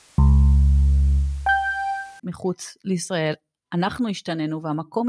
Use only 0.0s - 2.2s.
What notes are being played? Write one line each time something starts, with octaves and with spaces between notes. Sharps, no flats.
C#2
G5 G6